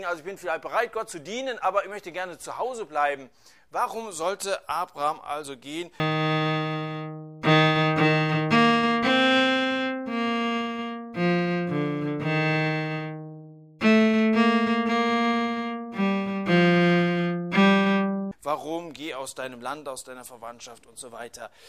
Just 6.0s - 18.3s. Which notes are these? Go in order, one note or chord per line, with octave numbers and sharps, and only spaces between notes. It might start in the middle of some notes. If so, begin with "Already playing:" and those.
Already playing: D#3
D#3
D#3
A#3
C4
A#3
F3
D3
D#3
A3
A#3
A#3
G3
F3
G3